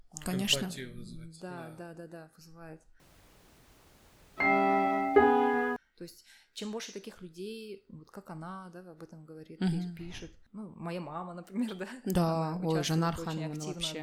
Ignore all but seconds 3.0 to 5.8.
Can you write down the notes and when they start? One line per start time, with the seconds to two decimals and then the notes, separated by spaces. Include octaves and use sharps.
4.40 G3 C#4 E5 G5 C7
5.16 B3 G#4